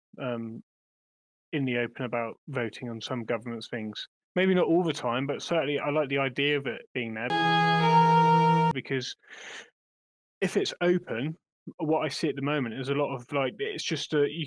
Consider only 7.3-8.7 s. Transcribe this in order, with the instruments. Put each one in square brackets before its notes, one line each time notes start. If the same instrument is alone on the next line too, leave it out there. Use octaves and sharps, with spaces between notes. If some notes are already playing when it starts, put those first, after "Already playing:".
Already playing: [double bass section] E3 [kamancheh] G#4
[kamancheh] A#4